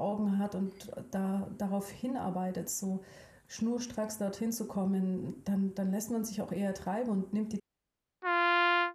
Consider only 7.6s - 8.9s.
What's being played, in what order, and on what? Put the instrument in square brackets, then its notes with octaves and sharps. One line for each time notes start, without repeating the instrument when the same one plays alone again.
[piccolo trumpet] F4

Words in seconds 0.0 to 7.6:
Augen hat und da, darauf hinarbeitet, so schnurstracks dorthin zu kommen, dann, dann lässt man sich auch eher treiben und nimmt die